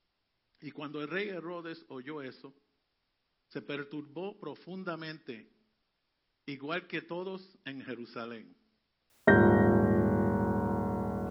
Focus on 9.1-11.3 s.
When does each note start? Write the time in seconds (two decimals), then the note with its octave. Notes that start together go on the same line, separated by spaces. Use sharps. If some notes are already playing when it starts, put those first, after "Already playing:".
9.27 D#1 G#2 F4 G6 A#6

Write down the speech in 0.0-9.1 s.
Y cuando el rey Herodes oyó eso, se perturbó profundamente, igual que todos en Jerusalén